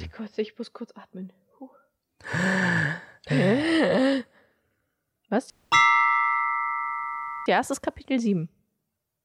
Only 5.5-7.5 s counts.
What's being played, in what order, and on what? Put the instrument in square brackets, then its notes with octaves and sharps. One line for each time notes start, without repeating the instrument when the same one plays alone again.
[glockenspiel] A#5 D6 E6 B6 C7